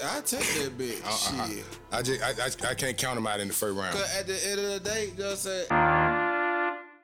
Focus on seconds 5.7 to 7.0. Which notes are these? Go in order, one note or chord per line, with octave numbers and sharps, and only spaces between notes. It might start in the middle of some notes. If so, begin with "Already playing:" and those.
Already playing: D#2 D#3 A#3 D4 F4